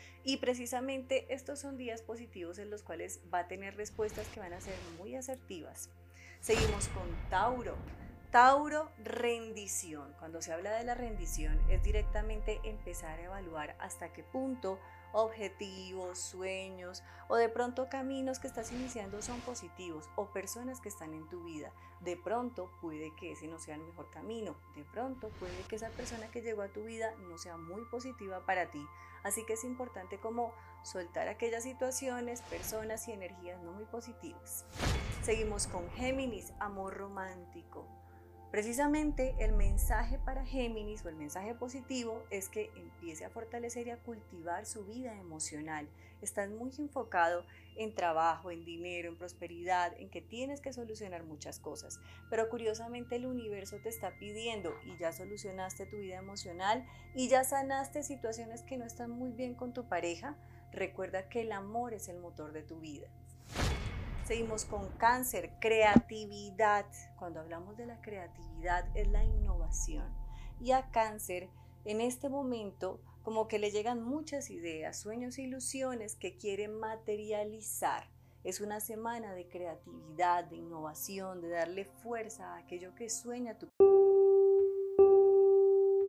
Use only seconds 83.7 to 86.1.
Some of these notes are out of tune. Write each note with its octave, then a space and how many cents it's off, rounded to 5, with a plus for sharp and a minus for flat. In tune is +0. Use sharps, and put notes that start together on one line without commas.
G4 -5
G4 -5